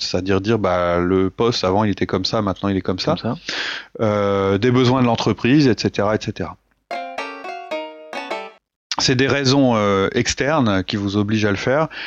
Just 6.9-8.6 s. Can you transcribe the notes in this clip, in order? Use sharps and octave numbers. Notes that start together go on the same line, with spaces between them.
C4 C#4 F5
C#4 G4 A4 A#4
F#4 F5
D#4 A#4
B3 C#4 A5
G3 A4 E5 A5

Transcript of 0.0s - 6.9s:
c'est-à-dire dire bah, le poste avant il était comme ça, maintenant il est comme ça. Comme ça. Euh, des besoins de l'entreprise, etc., etc